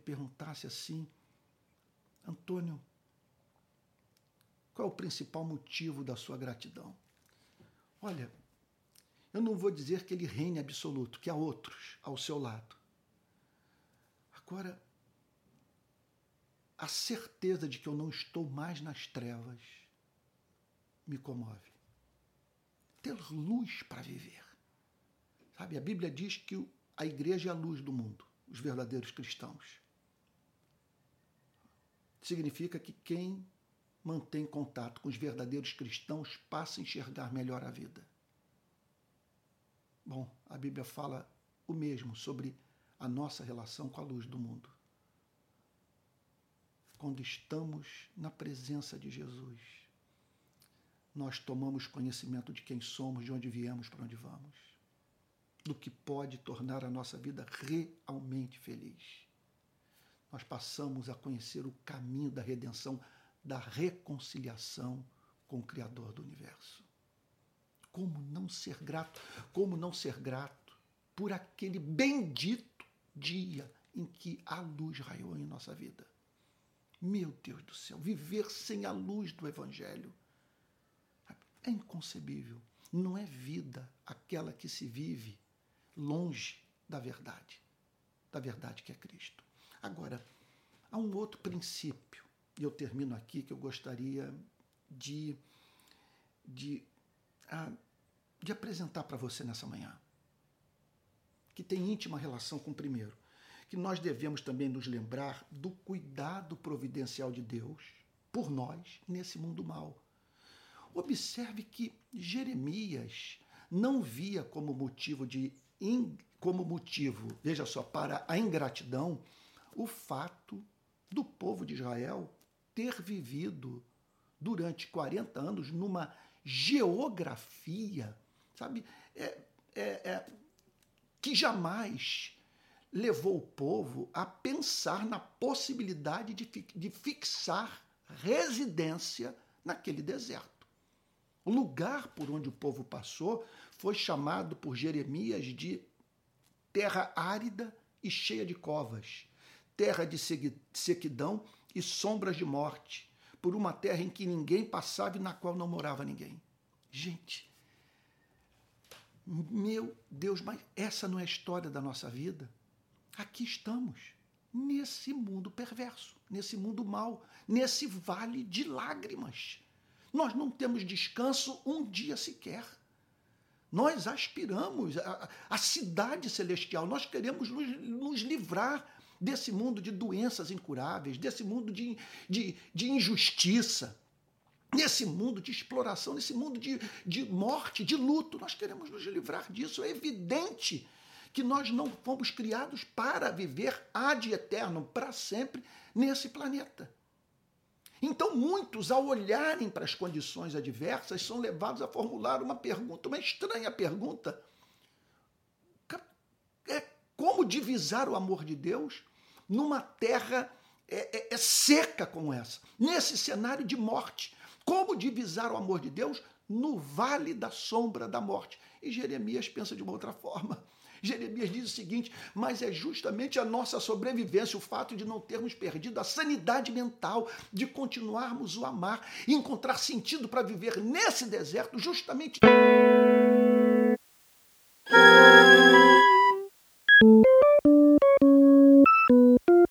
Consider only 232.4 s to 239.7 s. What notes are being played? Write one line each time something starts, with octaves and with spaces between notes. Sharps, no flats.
A3 B3 B4
F3 B3 C4 G4 A#4 G#6
B5
G#6
A3
C5
D5
D4
C#5
C#4
E6
B3
F4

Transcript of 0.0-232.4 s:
perguntasse assim, Antônio, qual é o principal motivo da sua gratidão? Olha, eu não vou dizer que ele reine absoluto, que há outros ao seu lado. Agora, a certeza de que eu não estou mais nas trevas me comove. Ter luz para viver. Sabe, a Bíblia diz que a igreja é a luz do mundo, os verdadeiros cristãos significa que quem mantém contato com os verdadeiros cristãos passa a enxergar melhor a vida. Bom, a Bíblia fala o mesmo sobre a nossa relação com a luz do mundo. Quando estamos na presença de Jesus, nós tomamos conhecimento de quem somos, de onde viemos, para onde vamos, do que pode tornar a nossa vida realmente feliz nós passamos a conhecer o caminho da redenção, da reconciliação com o Criador do universo. Como não ser grato? Como não ser grato por aquele bendito dia em que a luz raiou em nossa vida? Meu Deus do céu, viver sem a luz do Evangelho é inconcebível. Não é vida aquela que se vive longe da verdade, da verdade que é Cristo. Agora, há um outro princípio, e eu termino aqui, que eu gostaria de, de, ah, de apresentar para você nessa manhã, que tem íntima relação com o primeiro, que nós devemos também nos lembrar do cuidado providencial de Deus por nós nesse mundo mal. Observe que Jeremias não via como motivo de como motivo, veja só, para a ingratidão, o fato do povo de Israel ter vivido durante 40 anos numa geografia, sabe, é, é, é, que jamais levou o povo a pensar na possibilidade de, de fixar residência naquele deserto. O lugar por onde o povo passou foi chamado por Jeremias de terra árida e cheia de covas, terra de sequidão e sombras de morte, por uma terra em que ninguém passava e na qual não morava ninguém. Gente, meu Deus, mas essa não é a história da nossa vida? Aqui estamos, nesse mundo perverso, nesse mundo mau, nesse vale de lágrimas. Nós não temos descanso um dia sequer. Nós aspiramos à, cidade celestial, nós queremos nos, nos, livrar desse mundo de doenças incuráveis, desse mundo de, de, de injustiça, nesse mundo de exploração, nesse mundo de, de morte, de luto. Nós queremos nos livrar disso. É evidente que nós não fomos criados para viver ad eterno, para sempre, nesse planeta. Então, muitos, ao olharem para as condições adversas, são levados a formular uma pergunta, uma estranha pergunta. Como divisar o amor de Deus numa terra é, é, é seca como essa, nesse cenário de morte? Como divisar o amor de Deus no vale da sombra da morte? E Jeremias pensa de uma outra forma. Jeremias diz o seguinte: mas é justamente a nossa sobrevivência, o fato de não termos perdido a sanidade mental, de continuarmos o amar e encontrar sentido para viver nesse deserto, justamente